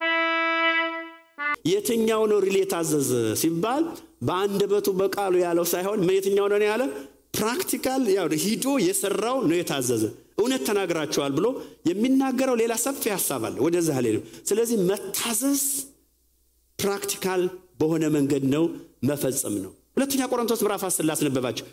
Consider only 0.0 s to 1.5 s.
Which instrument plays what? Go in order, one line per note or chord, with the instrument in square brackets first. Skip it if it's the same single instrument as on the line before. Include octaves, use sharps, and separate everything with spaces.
[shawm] E4
D4